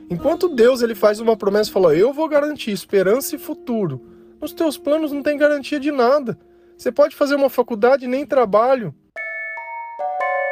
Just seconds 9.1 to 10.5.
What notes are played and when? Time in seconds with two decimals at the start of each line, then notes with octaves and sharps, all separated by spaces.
9.16 E5 A6 C#7
9.57 A#5
9.99 D5 F#5
10.20 C#5 F5 C6 A6 C#7